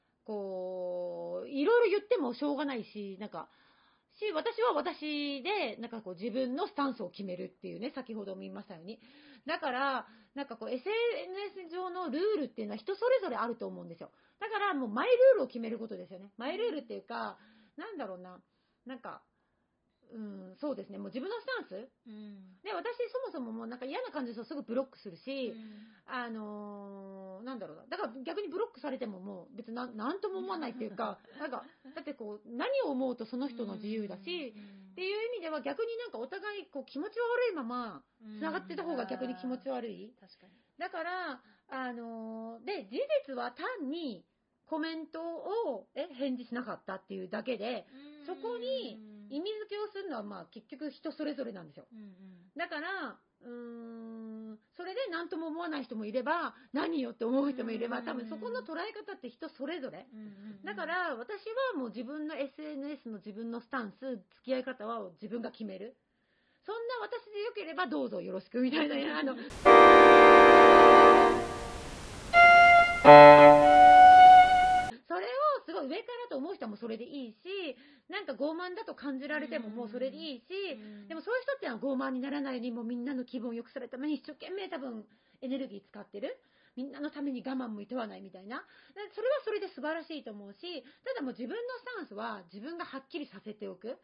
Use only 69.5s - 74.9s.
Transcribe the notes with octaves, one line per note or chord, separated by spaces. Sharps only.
A#3 B3 D4 D#4 F4 G4
F5
D3
F#5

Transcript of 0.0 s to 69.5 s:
こう、いろいろ言ってもしょうがないし、なんか、し、私は私で、なんかこう自分のスタンスを決めるっていうね、先ほども言いましたように。だから、なんかこう SNS 上のルールっていうのは人それぞれあると思うんですよ。だからもうマイルールを決めることですよね。マイルールっていうか、なんだろうな、なんか、うん、そうですね、もう自分のスタンスうん。で、私そもそももうなんか嫌な感じですとすぐブロックするし、うんあのーなんだろうな。だから逆にブロックされてももう別になんとも思わないっていうか、 なんか、だってこう、何を思うとその人の自由だし、っていう意味では逆になんかお互いこう気持ち悪いまま繋がってた方が逆に気持ち悪い。確かに。だから、あのーで、事実は単にコメントをえ返事しなかったっていうだけで、そこに意味付けをするのはまあ結局人それぞれなんですよ。うんうんだから、うーん、それで何とも思わない人もいれば、何よって思う人もいれば、うん多分そこの捉え方って人それぞれ。うんうんだか、ら私 はもう自分の SNS の自分のスタンス、付き合い方は自分が決める。そんな私でよければどうぞよろしくみたいな、 あの、